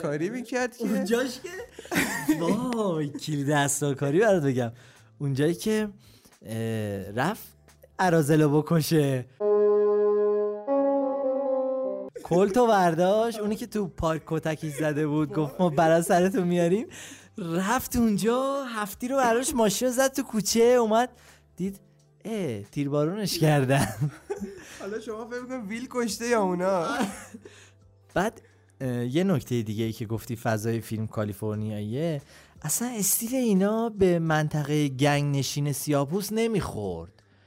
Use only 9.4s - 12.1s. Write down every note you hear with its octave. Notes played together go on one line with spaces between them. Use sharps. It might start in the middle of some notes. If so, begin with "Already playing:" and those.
Already playing: G#3
C#4
C#4
C4
C#4
C4
C#4
C4
G3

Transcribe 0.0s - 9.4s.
کاری می‌کرد که اونجاش که وای کلید اسرارکاری برات بگم. اونجایی که رفت ارازلو بکشه.